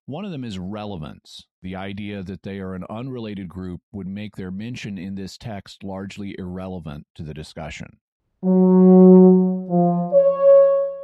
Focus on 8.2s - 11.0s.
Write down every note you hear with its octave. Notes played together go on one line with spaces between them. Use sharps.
F#3
F3
C#5